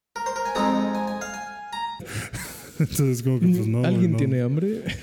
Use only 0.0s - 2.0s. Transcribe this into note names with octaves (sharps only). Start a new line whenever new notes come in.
A#4
C5
A#4
G#5
F2 F3 G#3 C4 D#4 A#5
G#5
G#5
F5
G#5
A#5